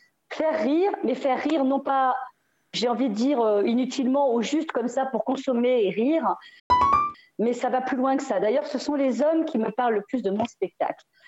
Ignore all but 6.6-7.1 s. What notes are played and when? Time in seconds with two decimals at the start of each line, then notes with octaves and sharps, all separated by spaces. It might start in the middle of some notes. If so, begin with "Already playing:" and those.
6.70 B5
6.81 C#6
6.93 D6